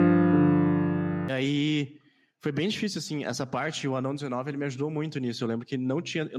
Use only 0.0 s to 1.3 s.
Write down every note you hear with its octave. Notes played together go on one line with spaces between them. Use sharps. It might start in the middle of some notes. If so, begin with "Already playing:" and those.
Already playing: G2 F3
D3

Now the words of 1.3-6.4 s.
aí foi bem difícil, assim, essa parte, o Anão 19, ele me ajudou muito nisso. Eu lembro que não tinha, eu